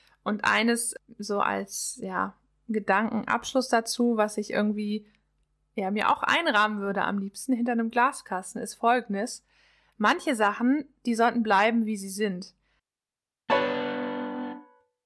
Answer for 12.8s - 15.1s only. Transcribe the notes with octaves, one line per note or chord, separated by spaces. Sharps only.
B3 D4 B4 C#5 A5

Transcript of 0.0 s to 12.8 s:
Und eines so als, ja, Gedankenabschluss dazu, was ich irgendwie, ja, mir auch einrahmen würde am liebsten hinter einem Glaskasten, ist folgendes. Manche Sachen, die sollten bleiben, wie sie sind.